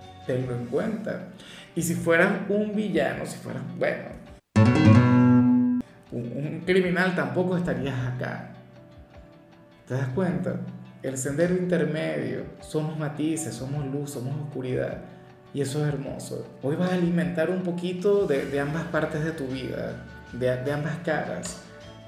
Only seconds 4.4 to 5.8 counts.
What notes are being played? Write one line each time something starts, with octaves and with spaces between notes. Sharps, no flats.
A2
B2
D#3
A2
B2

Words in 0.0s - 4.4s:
Tenlo en cuenta. Y si fueras un villano, si fueras, bueno,